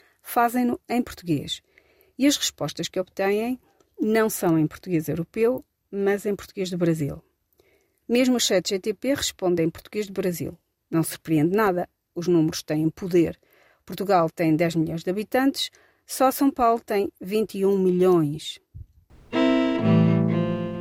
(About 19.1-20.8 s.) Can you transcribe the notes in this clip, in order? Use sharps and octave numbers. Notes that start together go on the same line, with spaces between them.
C4 E4 A#4
A2 E3 G3
F3